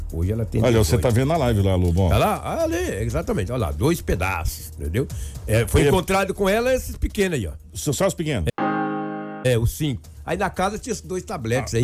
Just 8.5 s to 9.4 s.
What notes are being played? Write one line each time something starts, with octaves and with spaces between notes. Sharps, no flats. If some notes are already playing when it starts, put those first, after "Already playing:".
D#3 G#3 C4 D#4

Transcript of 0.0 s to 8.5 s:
Hoje ela tem. Olha, você 18. tá vendo na live lá, Lobão. Olha lá, ali, exatamente, olha lá, dois pedaços, entendeu? É, foi É. encontrado com ela esses pequenos aí, ó. Só só os pequenos.